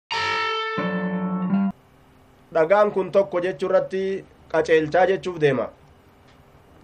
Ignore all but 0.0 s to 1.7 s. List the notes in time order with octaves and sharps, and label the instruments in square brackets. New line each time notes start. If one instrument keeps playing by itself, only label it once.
[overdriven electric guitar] A4 A#5
[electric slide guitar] F3 F#3 D4
G3 F5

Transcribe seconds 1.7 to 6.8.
dhagaan kun tokko jechuu irratti qaceelchaa jechuuf deema